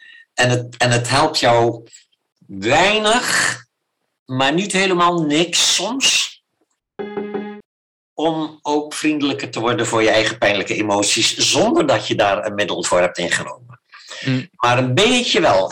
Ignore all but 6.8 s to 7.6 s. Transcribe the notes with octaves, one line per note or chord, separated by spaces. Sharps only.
G#3 G#4
G#3 G#4
G#3 G#4